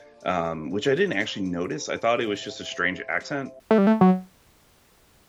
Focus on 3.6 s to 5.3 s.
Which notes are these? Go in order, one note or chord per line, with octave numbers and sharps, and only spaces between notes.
A3
G3
A3
F#3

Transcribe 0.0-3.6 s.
um, which I didn't actually notice. I thought it was just a strange accent.